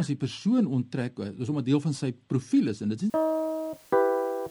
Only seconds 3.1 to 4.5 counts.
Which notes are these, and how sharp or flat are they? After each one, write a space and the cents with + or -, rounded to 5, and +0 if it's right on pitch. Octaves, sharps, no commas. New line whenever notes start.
D#4 +30 D5 +0
E4 +5 G4 +0 B4 +0